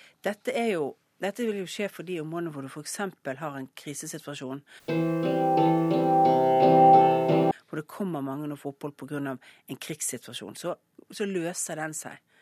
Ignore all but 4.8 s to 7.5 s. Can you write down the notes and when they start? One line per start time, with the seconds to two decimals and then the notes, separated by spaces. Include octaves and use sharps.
4.88 E3 C5
5.23 G3 C4
5.57 E3 A4
5.91 G3 C4
6.25 C3
6.60 E3 G3 C4
6.93 C3 A4
7.28 E3 G3 C4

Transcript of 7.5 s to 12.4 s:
hvor det kommer mange og får opphold pga. en krigssituasjon. Så, så, løser den seg.